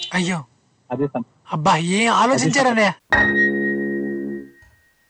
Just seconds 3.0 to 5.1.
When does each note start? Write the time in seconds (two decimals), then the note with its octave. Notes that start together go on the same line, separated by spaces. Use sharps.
3.12 C#2 A#6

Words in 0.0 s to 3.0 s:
అయ్యో. అదే సంగతి. అబ్బా ఏం ఆలోచించారనే?